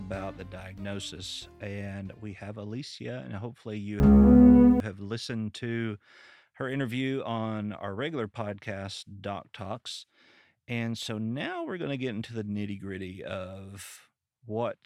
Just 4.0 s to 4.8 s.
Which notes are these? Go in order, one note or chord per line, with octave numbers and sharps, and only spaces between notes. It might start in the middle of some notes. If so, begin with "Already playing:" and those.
Already playing: C#2 C#3
B3